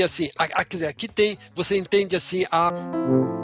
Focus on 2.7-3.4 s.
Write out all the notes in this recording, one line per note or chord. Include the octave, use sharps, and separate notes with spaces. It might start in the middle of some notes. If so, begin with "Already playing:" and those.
Already playing: F3
C4
E4
A2 C3
F3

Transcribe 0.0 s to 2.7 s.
assim, a, a, quer dizer, aqui tem, você entende assim a